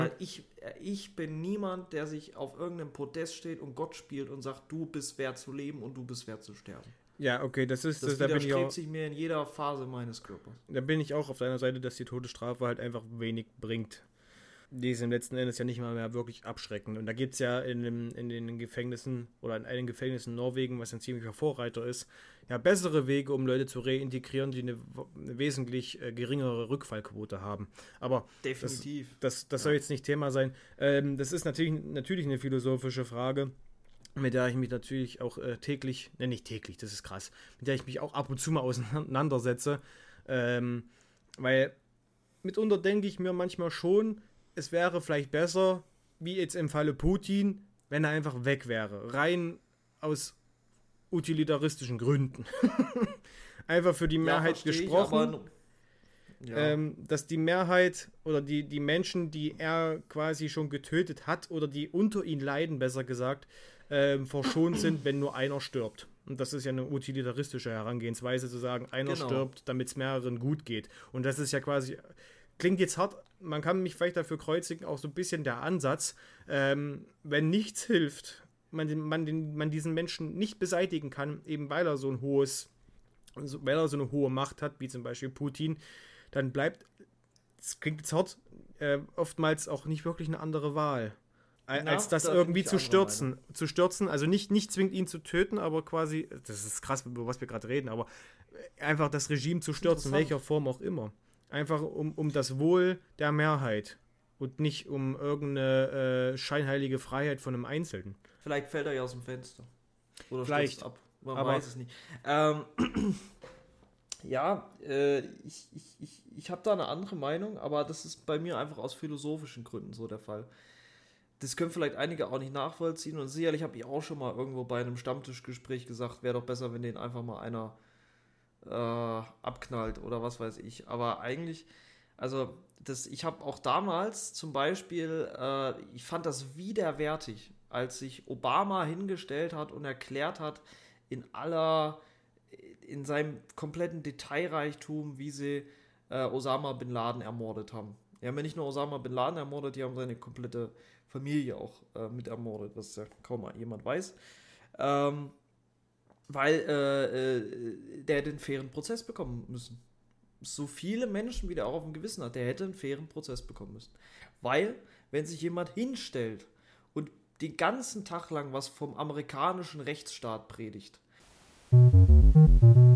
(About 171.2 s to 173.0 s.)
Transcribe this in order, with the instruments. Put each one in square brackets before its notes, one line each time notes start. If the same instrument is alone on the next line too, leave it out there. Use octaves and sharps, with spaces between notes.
[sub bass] B2
F#2
D2
G#1
D#3
F1
A#2
B2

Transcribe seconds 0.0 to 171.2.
Weil ich, ich bin niemand, der sich auf irgendeinem Podest steht und Gott spielt und sagt, du bist wert zu leben und du bist wert zu sterben. Ja, okay, das ist das. Das widerstrebt auch, sich mir in jeder Phase meines Körpers. Da bin ich auch auf deiner Seite, dass die Todesstrafe halt einfach wenig bringt die sind letzten Endes ja nicht mal mehr wirklich abschreckend. Und da gibt es ja in, dem, in den Gefängnissen oder in einigen Gefängnissen in Norwegen, was ein ziemlicher Vorreiter ist, ja bessere Wege, um Leute zu reintegrieren, die eine, eine wesentlich äh, geringere Rückfallquote haben. Aber definitiv. Das, das, das ja. soll jetzt nicht Thema sein. Ähm, das ist natürlich, natürlich eine philosophische Frage mit der ich mich natürlich auch äh, täglich, nenne ich täglich, das ist krass, mit der ich mich auch ab und zu mal auseinandersetze. Ähm, weil mitunter denke ich mir manchmal schon, es wäre vielleicht besser, wie jetzt im Falle Putin, wenn er einfach weg wäre. Rein aus utilitaristischen Gründen. einfach für die Mehrheit ja, gesprochen. Ich, ja. ähm, dass die Mehrheit oder die, die Menschen, die er quasi schon getötet hat oder die unter ihn leiden, besser gesagt, ähm, verschont sind, wenn nur einer stirbt. Und das ist ja eine utilitaristische Herangehensweise, zu sagen, einer genau. stirbt, damit es mehreren gut geht. Und das ist ja quasi klingt jetzt hart, man kann mich vielleicht dafür kreuzigen, auch so ein bisschen der Ansatz, ähm, wenn nichts hilft, man, man, den, man diesen Menschen nicht beseitigen kann, eben weil er so ein hohes, weil er so eine hohe Macht hat, wie zum Beispiel Putin, dann bleibt, das klingt jetzt hart, äh, oftmals auch nicht wirklich eine andere Wahl. Als das da irgendwie zu stürzen. Zu stürzen, also nicht, nicht zwingend ihn zu töten, aber quasi, das ist krass, über was wir gerade reden, aber einfach das Regime zu stürzen, in welcher Form auch immer. Einfach um, um das Wohl der Mehrheit und nicht um irgendeine äh, scheinheilige Freiheit von einem Einzelnen. Vielleicht fällt er ja aus dem Fenster. Oder Vielleicht. ab. Man aber weiß es nicht. Ähm, ja, äh, ich, ich, ich, ich habe da eine andere Meinung, aber das ist bei mir einfach aus philosophischen Gründen so der Fall. Das können vielleicht einige auch nicht nachvollziehen und sicherlich habe ich auch schon mal irgendwo bei einem Stammtischgespräch gesagt, wäre doch besser, wenn den einfach mal einer äh, abknallt oder was weiß ich. Aber eigentlich, also das, ich habe auch damals zum Beispiel, äh, ich fand das widerwärtig, als sich Obama hingestellt hat und erklärt hat, in aller, in seinem kompletten Detailreichtum, wie sie äh, Osama bin Laden ermordet haben. Die haben ja nicht nur Osama bin Laden ermordet, die haben seine komplette Familie auch äh, mit ermordet, was ja kaum jemand weiß. Ähm, weil äh, äh, der hätte einen fairen Prozess bekommen müssen. So viele Menschen, wie der auch auf dem Gewissen hat, der hätte einen fairen Prozess bekommen müssen. Weil, wenn sich jemand hinstellt und den ganzen Tag lang was vom amerikanischen Rechtsstaat predigt